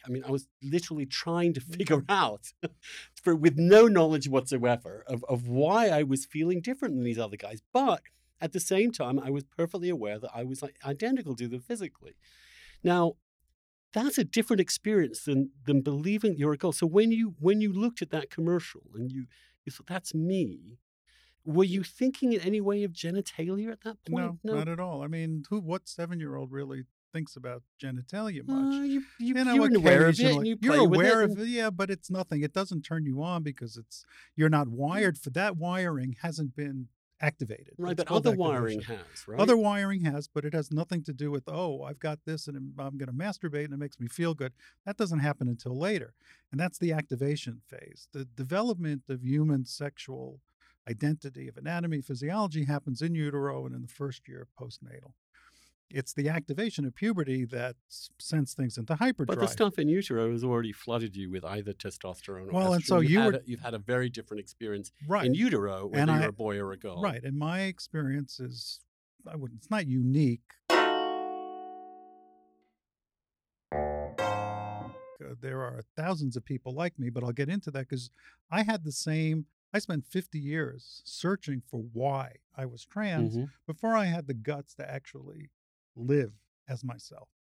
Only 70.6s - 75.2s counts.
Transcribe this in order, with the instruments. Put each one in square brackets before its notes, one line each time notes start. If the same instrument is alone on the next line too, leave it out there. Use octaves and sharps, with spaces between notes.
[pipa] A3 D#4 F4 F#4
[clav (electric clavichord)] D2
[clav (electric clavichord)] F2 G#2 C#4 [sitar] C5